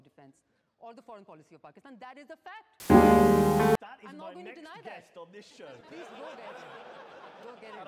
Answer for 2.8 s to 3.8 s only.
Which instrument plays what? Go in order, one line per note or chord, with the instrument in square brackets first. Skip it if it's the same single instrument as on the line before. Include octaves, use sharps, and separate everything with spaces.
[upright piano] D#2 D#3 G3 [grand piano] G#3
[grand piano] A3